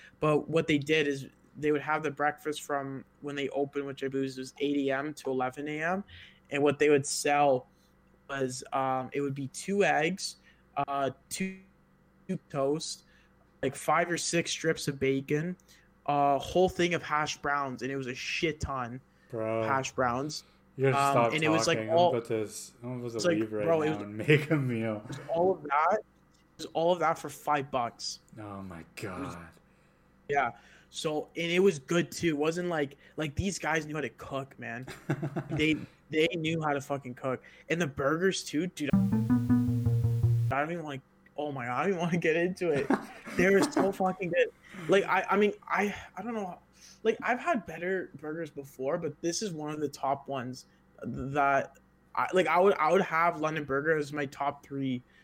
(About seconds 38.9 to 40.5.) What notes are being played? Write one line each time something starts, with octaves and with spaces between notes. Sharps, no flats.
A#2 G3
A#2 A3
A#2 B3
A#2 B3
A#2
A#2
A#2
A#2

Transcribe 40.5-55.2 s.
I don't even like. Oh my god, I don't even want to get into it. they were so fucking good. Like I, I mean, I, I don't know. Like I've had better burgers before, but this is one of the top ones that, I like. I would, I would have London Burger as my top three,